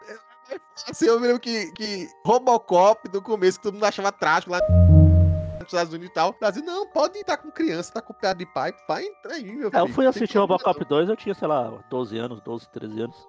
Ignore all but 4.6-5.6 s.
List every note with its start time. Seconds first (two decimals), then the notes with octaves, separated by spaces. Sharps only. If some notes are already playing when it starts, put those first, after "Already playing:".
Already playing: D#5
4.69 F2
4.89 D#3